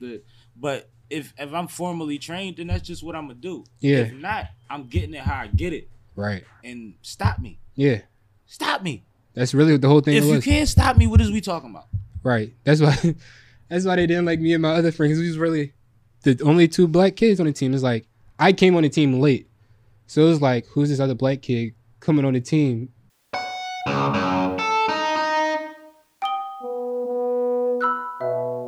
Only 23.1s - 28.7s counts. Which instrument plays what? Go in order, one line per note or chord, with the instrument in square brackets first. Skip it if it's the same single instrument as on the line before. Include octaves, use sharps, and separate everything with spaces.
[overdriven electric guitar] F#5
C#2
F#2
A4
D#4
D#4
[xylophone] G5 D#6 G7
[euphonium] B3
B3
[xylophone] B5 E6 F#6
[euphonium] B2 [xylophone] E5